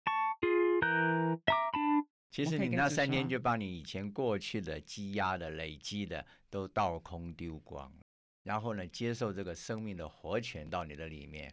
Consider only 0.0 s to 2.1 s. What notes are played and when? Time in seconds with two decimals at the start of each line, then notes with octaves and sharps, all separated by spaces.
0.07 A5 C#6
0.43 F4 G#4
0.82 E3 A#4 A#5 F#6 G6
1.48 E5 A#5 D6
1.74 D4 A5 B5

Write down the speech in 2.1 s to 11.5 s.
其实你那三天就把你以前过去的积压的、累积的都倒空丢光了，然后呢，接受这个生命的活泉到你的里面。